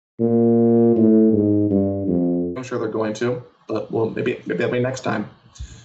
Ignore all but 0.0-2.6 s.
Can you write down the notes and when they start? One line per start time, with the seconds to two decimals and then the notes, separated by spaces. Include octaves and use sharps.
0.20 A#2
0.96 A2
1.33 G#2
1.71 G2
2.08 F2